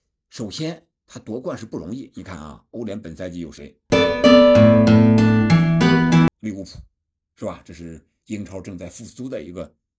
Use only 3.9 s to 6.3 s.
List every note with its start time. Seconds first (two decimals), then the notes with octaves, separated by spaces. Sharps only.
3.92 B3 A4 D5
4.24 B3 A4 D5
4.55 A2
4.87 A2
5.18 D4
5.50 E3
5.81 B3 G4 B4
6.12 E3 E4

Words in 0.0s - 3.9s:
首先他夺冠是不容易。你看啊，欧联本赛季有谁？